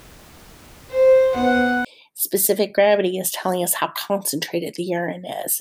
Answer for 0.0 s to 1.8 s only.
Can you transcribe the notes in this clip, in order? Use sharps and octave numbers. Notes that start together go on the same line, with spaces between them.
C5
B3 F#5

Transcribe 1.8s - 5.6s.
specific gravity is telling us how concentrated the urine is.